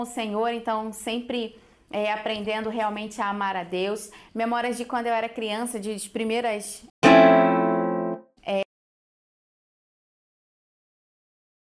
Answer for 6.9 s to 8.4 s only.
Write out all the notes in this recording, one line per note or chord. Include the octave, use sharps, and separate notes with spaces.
F3 A3 C4 C#4 E4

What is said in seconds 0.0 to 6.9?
Senhor, então, sempre é, aprendendo realmente a amar a Deus. Memórias de quando eu era criança, de primeiras.